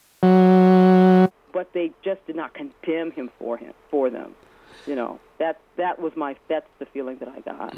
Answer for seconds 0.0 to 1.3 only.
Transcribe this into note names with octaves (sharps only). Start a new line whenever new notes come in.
F#3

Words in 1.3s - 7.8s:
but they just did not condemn him for him for them. You know, that that was my that's the feeling that I got.